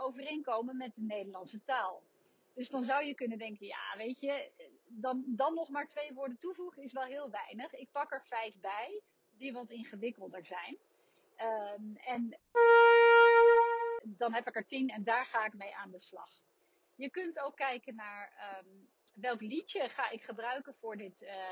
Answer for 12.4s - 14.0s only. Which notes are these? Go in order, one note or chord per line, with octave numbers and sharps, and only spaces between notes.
A#4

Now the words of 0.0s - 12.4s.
overeenkomen met de Nederlandse taal. Dus dan zou je kunnen denken, ja, weet je, dan, dan nog maar twee woorden toevoegen is wel heel weinig. Ik pak er vijf bij, die wat ingewikkelder zijn. Um, en